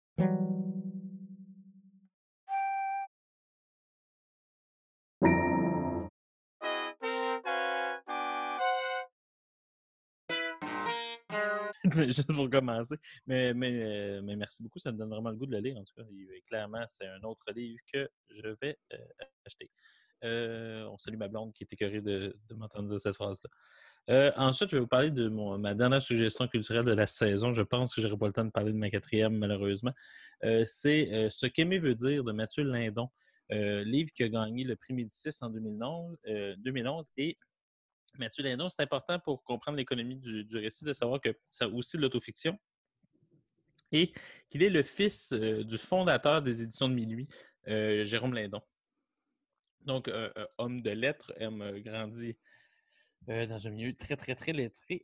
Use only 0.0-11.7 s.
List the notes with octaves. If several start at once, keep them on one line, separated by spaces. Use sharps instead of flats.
E3 F#3 G3
G5
G1 F2 E4 A#5 A#6 D7
C4 E4 F#4 G#4 D#5
C4 A#4
C#4 F#4 B4 C5 F5 G#5
B3 D4 F#4 G5 G#5 D6
C5 F#5
E4 B4
G2 A#2
A#3 A#4
G3 G#3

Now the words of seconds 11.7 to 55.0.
juste pour commencer. Mais, mais, euh, mais merci beaucoup, ça me donne vraiment le goût de le lire. En tout cas, clairement, c'est un autre livre que je vais euh, acheter. Euh, on salue ma blonde qui est écœurée de, m'entendre dire cette phrase-là. Euh, ensuite, je vais vous parler de ma dernière suggestion culturelle de la saison. Je pense que j'aurai pas le temps de parler de ma quatrième, malheureusement. Euh, c'est Ce qu'aimer veut dire de Mathieu Lindon, livre qui a gagné le prix Médicis en 2011, euh, 2011 et Mathieu Lindon, c'est important pour comprendre l'économie du, récit de savoir que c'est aussi de l'autofiction et qu'il est le fils du fondateur des éditions de Minuit, Jérôme Lindon. Donc, homme de lettres, aime euh, grandi euh, dans un milieu très, très, très lettré.